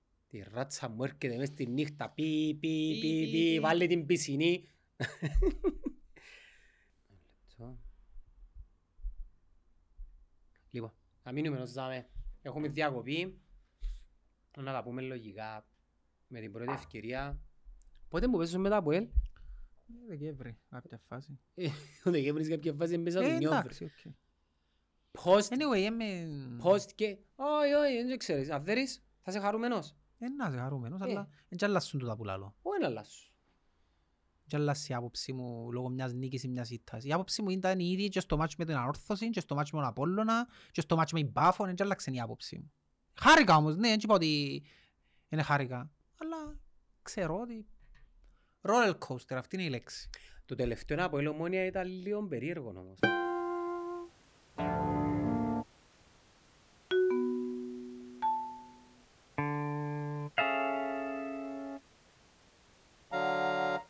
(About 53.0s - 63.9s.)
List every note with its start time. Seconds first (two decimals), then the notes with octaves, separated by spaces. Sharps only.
53.03 F4 G5
54.58 A1 D2 G2 D3 F3 E5
55.20 A#3
56.91 F#4
57.11 B3
58.22 A5
59.38 D3
60.38 C#4 G#4 A4 E5 F5
63.12 D3 F#3 F5 A#5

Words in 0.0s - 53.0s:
Τη ράτσα μου έρχεται μες στη νύχτα. Πι, πι, πι, πι, πι, πι. βάλε την πισινή. Λεπτό. Λοιπόν, να μείνουμε ως δάμε. Έχουμε διακοπή. Να τα πούμε λογικά με την πρώτη ευκαιρία. Πότε μου πέσουν μετά από ελ; Ε, Δεκέμβρη, κάποια φάση. Ε, Ο Δεκέμβρης κάποια φάση μέσα Ε, του νιόβρη. εντάξει, οκ. Post, Anyway, είμαι... post και... Όχι, όχι, δεν ξέρεις. Αν δέρεις, θα είσαι χαρούμενος; Ε, να είσαι χαρούμενος, Ε. αλλά δεν κι αλλάσουν τούτα που λαλώ. Όχι να αλλάσου. Και αλλάσει η άποψη μου λόγω μιας νίκης ή μιας ήττας. Η άποψη μου ήταν η ίδια και στο μάτσο με την Ανόρθωση και στο μάτσο με τον Απόλλωνα και στο μάτσο με την Πάφο, δεν κι άλλαξε η άποψη μου. Χάρηκα όμως, ναι, δεν είπα ότι είναι χάρηκα. Αλλά ξέρω ότι roller coaster, αυτή είναι η λέξη. Το τελευταίο από ελ ήταν λίγο περίεργο όμως.